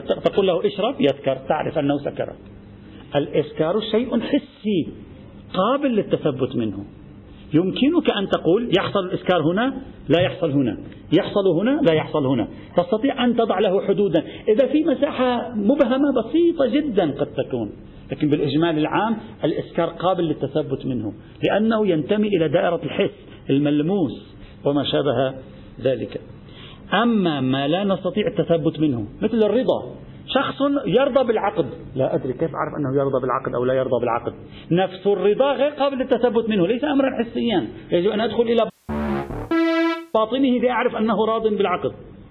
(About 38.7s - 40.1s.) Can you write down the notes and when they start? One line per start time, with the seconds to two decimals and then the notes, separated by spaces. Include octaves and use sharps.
38.89 D2
39.08 C#2
39.29 D1
39.51 E4